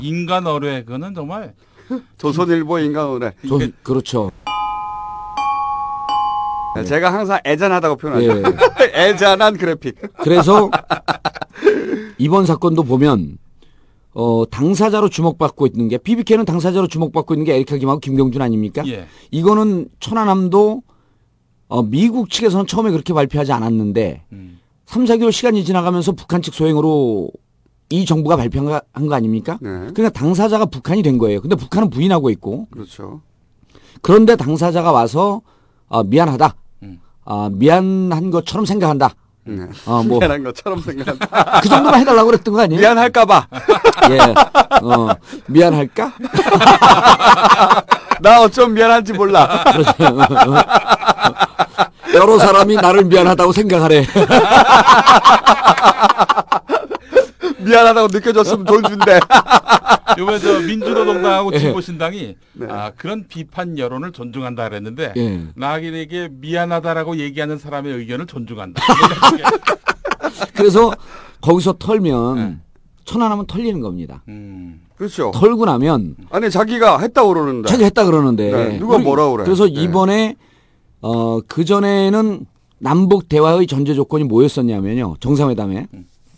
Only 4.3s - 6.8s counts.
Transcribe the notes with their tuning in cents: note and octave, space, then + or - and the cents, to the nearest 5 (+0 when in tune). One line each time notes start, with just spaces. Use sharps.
G#5 +20 C6 -35 D#6 +0
G#5 +0 C#6 -5
G#5 +0 C6 +0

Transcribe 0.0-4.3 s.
인간 어뢰 그거는 정말 조선일보 인간원에 저, 그렇죠.